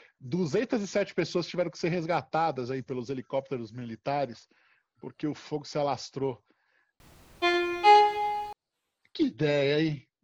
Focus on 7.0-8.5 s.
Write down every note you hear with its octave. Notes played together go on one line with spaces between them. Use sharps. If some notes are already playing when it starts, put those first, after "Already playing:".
F4
G#4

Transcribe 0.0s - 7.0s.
207 pessoas tiveram que ser resgatadas aí pelos helicópteros militares porque o fogo se alastrou.